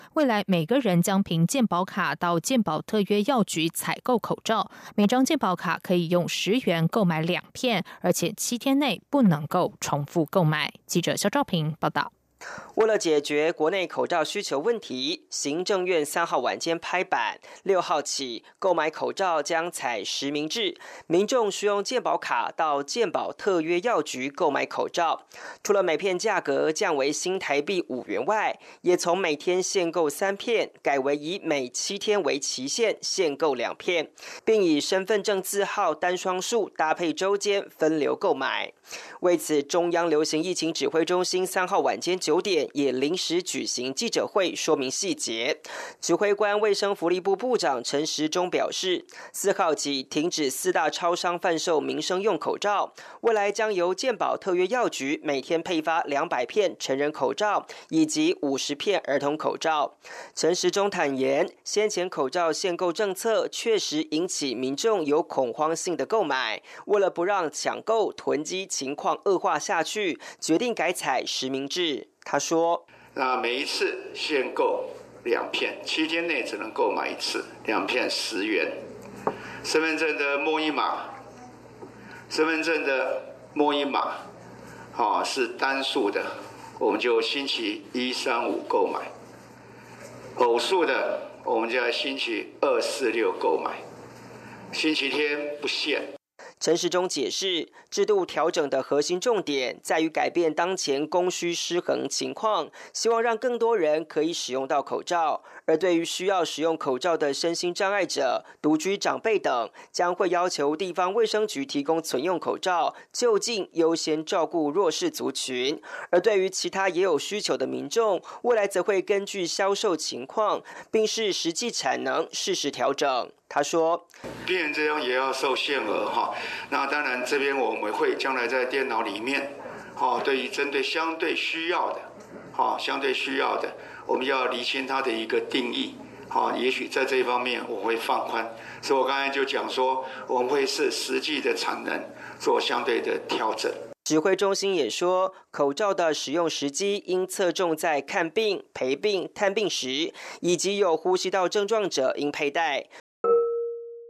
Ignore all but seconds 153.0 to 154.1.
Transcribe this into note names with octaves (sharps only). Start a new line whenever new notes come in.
A#4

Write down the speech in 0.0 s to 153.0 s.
未来每个人将凭健保卡到健保特约药局采购口罩，每张健保卡可以用十元购买两片，而且七天内不能够重复购买。记者肖兆平报道。为了解决国内口罩需求问题，行政院三号晚间拍板，六号起购买口罩将采实名制，民众需用健保卡到健保特约药局购买口罩。除了每片价格降为新台币五元外，也从每天限购三片改为以每七天为期限限购两片，并以身份证字号单双数搭配周间分流购买。为此，中央流行疫情指挥中心三号晚间九点也临时举行记者会，说明细节。指挥官卫生福利部部长陈时中表示，四号起停止四大超商贩售民生用口罩，未来将由健保特约药局每天配发两百片成人口罩以及五十片儿童口罩。陈时中坦言，先前口罩限购政策确实引起民众有恐慌性的购买，为了不让抢购囤积。情况恶化下去，决定改采实名制。他说：“那每一次限购两片，七天内只能购买一次，两片十元。身份证的摸一码，身份证的摸一码，好是单数的，我们就星期一、三、五购买；偶数的，我们就要星期二、四、六购买。星期天不限。”陈时中解释，制度调整的核心重点在于改变当前供需失衡情况，希望让更多人可以使用到口罩。而对于需要使用口罩的身心障碍者、独居长辈等，将会要求地方卫生局提供存用口罩，就近优先照顾弱势族群。而对于其他也有需求的民众，未来则会根据销售情况，并视实际产能适时调整。他说：“病人这样也要受限额哈。那当然，这边我们会将来在电脑里面，哦，对于针对相对需要的，好，相对需要的，我们要厘清它的一个定义。好，也许在这一方面我会放宽。所以我刚才就讲说，我们会是实际的产能做相对的调整。”指挥中心也说，口罩的使用时机应侧重在看病、陪病、探病时，以及有呼吸道症状者应佩戴。